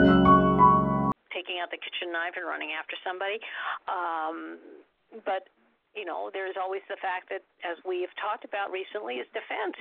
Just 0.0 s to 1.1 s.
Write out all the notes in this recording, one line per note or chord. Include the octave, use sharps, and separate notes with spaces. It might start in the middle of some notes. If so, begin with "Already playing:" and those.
Already playing: C#2 C#3 F#3 F#6
E6
C#6
B5